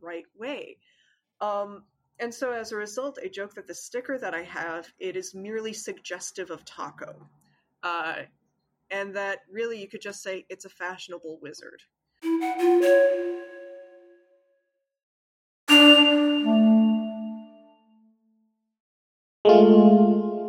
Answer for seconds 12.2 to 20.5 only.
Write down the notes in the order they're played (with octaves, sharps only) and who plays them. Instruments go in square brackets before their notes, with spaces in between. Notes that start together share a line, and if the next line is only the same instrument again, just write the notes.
[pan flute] E4
F#5
F4
C#5
[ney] D4 [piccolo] F7
[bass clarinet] A3
[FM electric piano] G#3 A3 F4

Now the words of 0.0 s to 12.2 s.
right way. Um, and so as a result, I joke that the sticker that I have, it is merely suggestive of Taako. Uh, and that really you could just say it's a fashionable wizard.